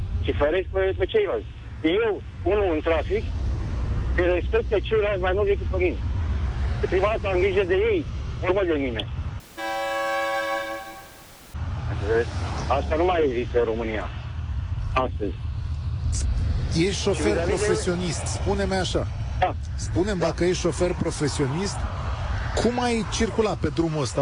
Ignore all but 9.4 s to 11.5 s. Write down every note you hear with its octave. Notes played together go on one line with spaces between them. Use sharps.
E4 C#5 G5